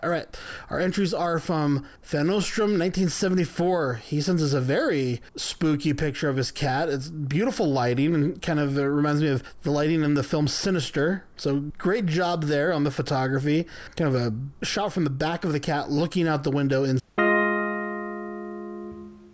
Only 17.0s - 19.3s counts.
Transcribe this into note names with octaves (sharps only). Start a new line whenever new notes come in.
G#3 F4 C6 D#6 F6 A#6